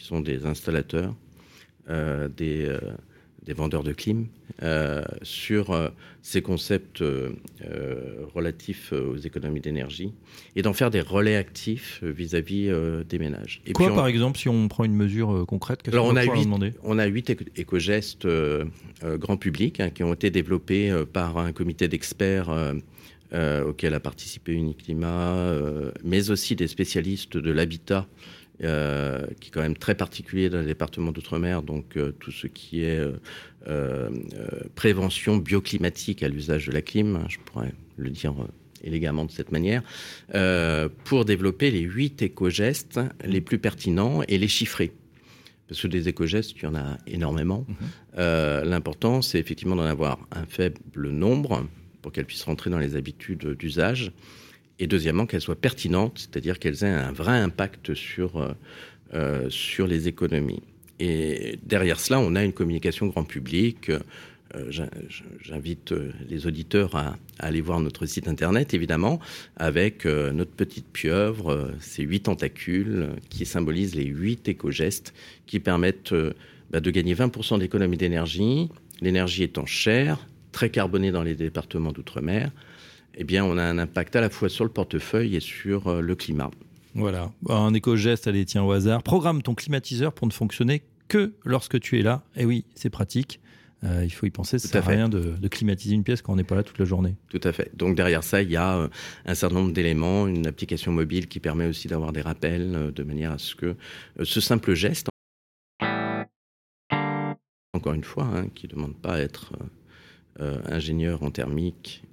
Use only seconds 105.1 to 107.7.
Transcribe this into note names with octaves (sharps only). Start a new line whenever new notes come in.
A2 E3 G3 B3
D3 G3 A#3